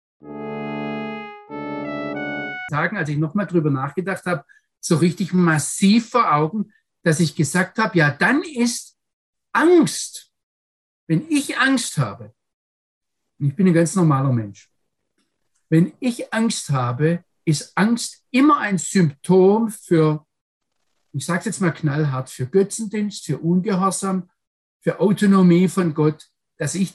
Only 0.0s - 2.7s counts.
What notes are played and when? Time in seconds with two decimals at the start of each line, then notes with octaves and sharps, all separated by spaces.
0.23 D2 D3 A3 G#4
1.50 D2 C#3 G#3 D4 A4
1.83 E5
2.14 F#5